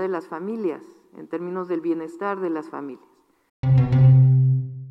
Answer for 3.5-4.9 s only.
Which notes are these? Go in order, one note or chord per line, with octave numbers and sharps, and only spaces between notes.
C3
B2
C3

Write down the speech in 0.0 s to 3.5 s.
de las familias, en términos del bienestar de las familias.